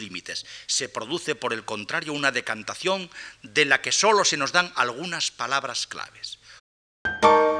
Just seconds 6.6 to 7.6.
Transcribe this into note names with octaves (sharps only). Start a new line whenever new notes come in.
G6
D#4 A#4 A5 C#6 D6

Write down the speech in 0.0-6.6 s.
límites. Se produce, por el contrario, una decantación de la que solo se nos dan algunas palabras claves.